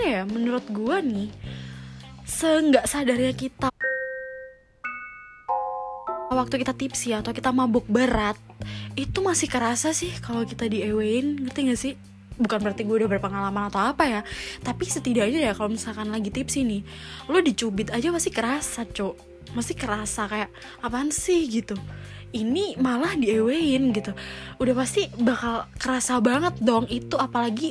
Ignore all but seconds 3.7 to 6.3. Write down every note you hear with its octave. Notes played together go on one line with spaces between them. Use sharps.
C5 G6 A#6
D#6 F#6 C#7 E7
C5 F#5 G#5 A#5 C6
F#4 E5 A5 E6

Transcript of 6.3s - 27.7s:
waktu kita tipsi atau kita mabuk berat itu masih kerasa sih kalau kita diewein ngerti gak sih bukan berarti gue udah berpengalaman atau apa ya tapi setidaknya ya kalau misalkan lagi tipsi nih lo dicubit aja masih kerasa cok masih kerasa kayak apaan sih? gitu. Ini malah diewein gitu. Udah pasti bakal kerasa banget dong itu apalagi